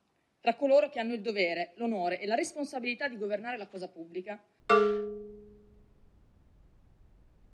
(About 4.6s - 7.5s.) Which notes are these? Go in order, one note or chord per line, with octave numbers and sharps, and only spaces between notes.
G#3 G#4 A4 F5 D6